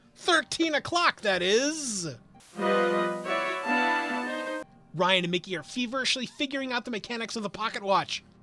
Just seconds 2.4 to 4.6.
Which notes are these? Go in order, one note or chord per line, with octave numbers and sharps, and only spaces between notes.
F3 G3 B3 F4 B4 D#5
E4 F#4 C#5 D5 E5
B3 D4 E4 F5 A5
D#4 C5